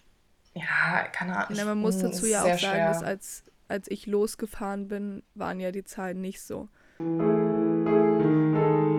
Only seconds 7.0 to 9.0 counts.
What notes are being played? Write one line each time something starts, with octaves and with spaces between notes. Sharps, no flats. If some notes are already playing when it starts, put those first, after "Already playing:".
Already playing: E3
A3 E4 G#4
E3
A3 E4 G#4
D#3
G#3 D#4 A4